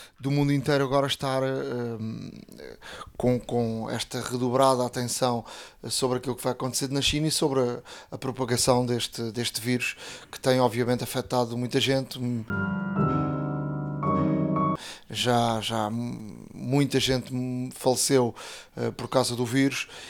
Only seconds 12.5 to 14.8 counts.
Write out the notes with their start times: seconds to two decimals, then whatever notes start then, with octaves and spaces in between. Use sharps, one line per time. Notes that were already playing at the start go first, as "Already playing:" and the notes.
Already playing: G2 D3 F3 F6
12.96 D2 D3 G3 C4 D#4 E6
14.02 F#2 D#3 G3 C4 D#4 C#6
14.56 C#6